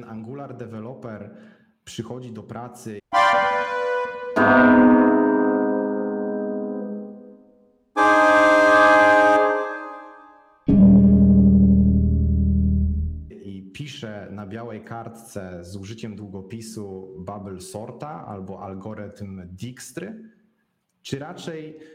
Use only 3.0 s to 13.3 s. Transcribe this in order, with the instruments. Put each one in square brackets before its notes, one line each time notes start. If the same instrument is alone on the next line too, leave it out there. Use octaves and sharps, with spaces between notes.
[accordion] D5 F5 G5 B5 C6
B4
[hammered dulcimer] G#2 C3 B3
[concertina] D4 D#4 G#4 C5 G#5 D6
[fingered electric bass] D#1 G3 G#3 C#4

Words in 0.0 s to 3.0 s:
Angular developer przychodzi do pracy